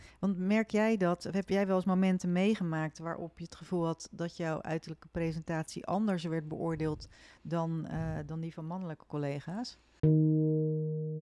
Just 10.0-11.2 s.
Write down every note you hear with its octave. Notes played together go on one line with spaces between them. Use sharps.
D#3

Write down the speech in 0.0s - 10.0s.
Want merk jij dat, heb jij wel eens momenten meegemaakt waarop je het gevoel had dat jouw uiterlijke presentatie anders werd beoordeeld dan, dan die van mannelijke collega's?